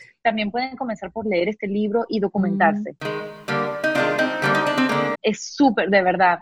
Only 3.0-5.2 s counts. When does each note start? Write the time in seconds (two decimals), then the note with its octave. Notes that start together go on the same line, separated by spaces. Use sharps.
3.01 D#3 G#3
3.48 D3 G3 A#3
3.84 D#4
3.95 C3 D#3 G#3 D4 F4
4.18 C4 D#4
4.42 D3 G3 A#3
4.55 D#4
4.67 D4
4.78 C4
4.89 D3 G#3 A#3